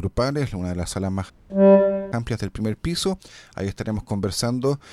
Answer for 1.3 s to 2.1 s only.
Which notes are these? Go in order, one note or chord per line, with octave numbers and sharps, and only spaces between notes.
G3